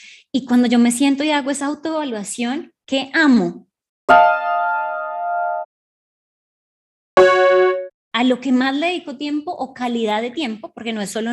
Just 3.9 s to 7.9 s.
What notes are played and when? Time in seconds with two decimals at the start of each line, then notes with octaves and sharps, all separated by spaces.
4.09 D#5 F5 A5
7.17 F#4 C#5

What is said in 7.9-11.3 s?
A lo que más le dedico tiempo o calidad de tiempo, porque no es solo